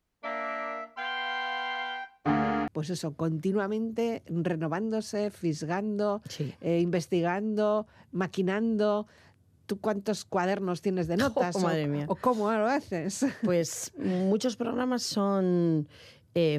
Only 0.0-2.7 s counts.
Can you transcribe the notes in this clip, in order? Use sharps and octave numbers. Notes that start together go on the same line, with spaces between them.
A#3 D4 E5
B3 F5 G5 C6
D2 A#2 D3 A#3 G#4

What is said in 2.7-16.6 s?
pues eso, continuamente renovándose, fisgando, Sí. eh, investigando, maquinando. ¿Tú cuántos cuadernos tienes de notas? Oh, madre o, mía. ¿O cómo lo haces? Pues muchos programas son eh,